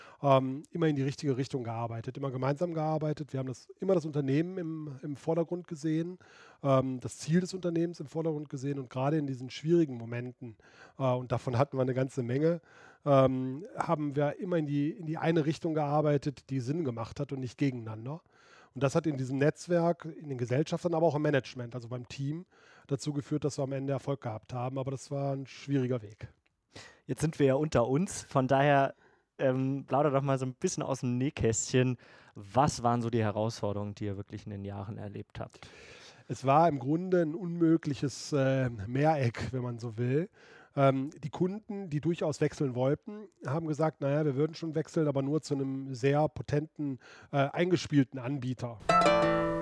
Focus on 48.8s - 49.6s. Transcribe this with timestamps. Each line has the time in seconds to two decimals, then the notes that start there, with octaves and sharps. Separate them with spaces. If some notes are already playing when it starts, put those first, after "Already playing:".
48.89 F3 E5
49.01 E5
49.06 A2 D5
49.22 E3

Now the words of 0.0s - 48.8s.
ähm, immer in die richtige Richtung gearbeitet, immer gemeinsam gearbeitet. Wir haben das, immer das Unternehmen im, im Vordergrund gesehen, ähm, das Ziel des Unternehmens im Vordergrund gesehen und gerade in diesen schwierigen Momenten, äh, und davon hatten wir eine ganze Menge, haben wir immer in die, in die eine Richtung gearbeitet, die Sinn gemacht hat und nicht gegeneinander. Und das hat in diesem Netzwerk, in den Gesellschaften, aber auch im Management, also beim Team, dazu geführt, dass wir am Ende Erfolg gehabt haben. Aber das war ein schwieriger Weg. Jetzt sind wir ja unter uns, von daher ähm, plauder doch mal so ein bisschen aus dem Nähkästchen. Was waren so die Herausforderungen, die ihr wirklich in den Jahren erlebt habt? Es war im Grunde ein unmögliches äh, Mehreck, wenn man so will. Ähm, die Kunden, die durchaus wechseln wollten, haben gesagt, naja, wir würden schon wechseln, aber nur zu einem sehr potenten, äh, eingespielten Anbieter.